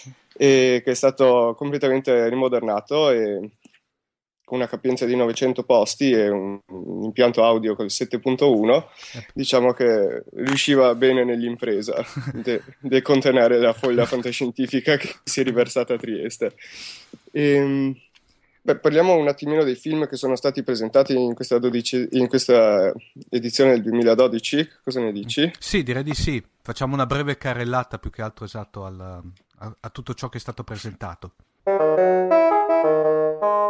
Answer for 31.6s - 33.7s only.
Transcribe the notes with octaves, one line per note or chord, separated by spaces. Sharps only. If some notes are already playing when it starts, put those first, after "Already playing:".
G3
D#3
F#3
E4
G#4
E4
D#3
D#3
G#3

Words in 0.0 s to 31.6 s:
e che è stato completamente rimodernato e con una capienza di 900 posti e un, un impianto audio col 7.1, diciamo che riusciva bene nell'impresa di contenere la foglia fantascientifica che si è riversata a Trieste. E, ehm, beh, parliamo un attimino dei film che sono stati presentati in questa, 12, in questa edizione del 2012, cosa ne dici? Sì, direi di sì. Facciamo una breve carrellata più che altro esatto al, a, a tutto ciò che è stato presentato.